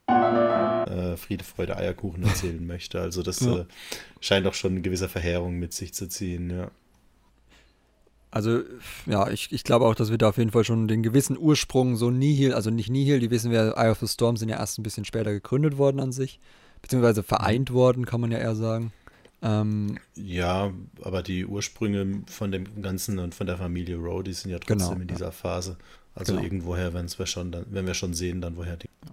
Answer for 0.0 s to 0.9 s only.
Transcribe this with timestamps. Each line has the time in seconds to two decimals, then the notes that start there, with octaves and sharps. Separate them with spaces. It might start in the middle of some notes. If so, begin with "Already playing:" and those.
0.08 A#2 F#5
0.22 E5
0.32 A#3 D5
0.50 E5
0.55 A#1